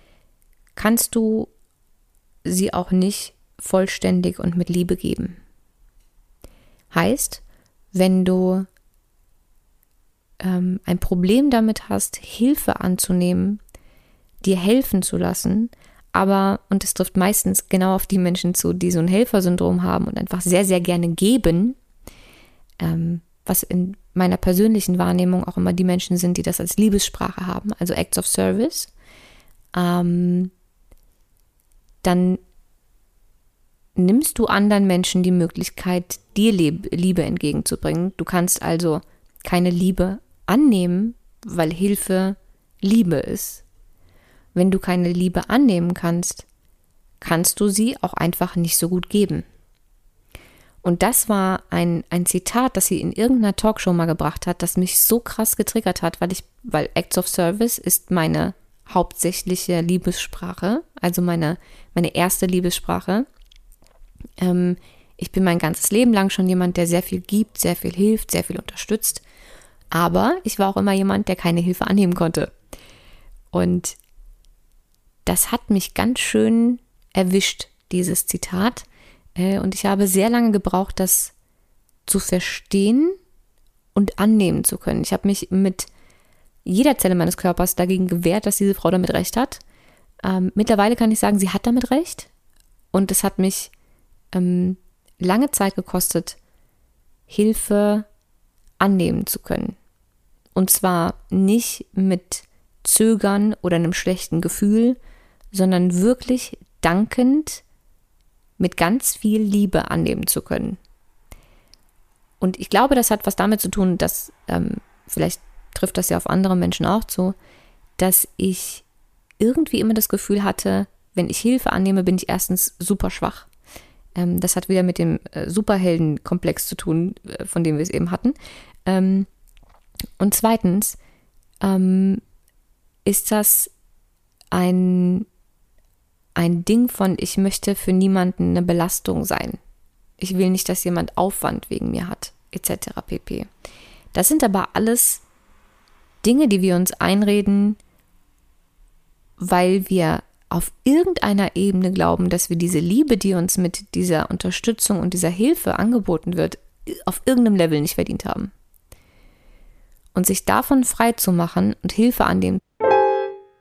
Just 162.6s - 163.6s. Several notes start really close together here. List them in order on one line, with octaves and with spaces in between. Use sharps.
A4 C5 G4 G#5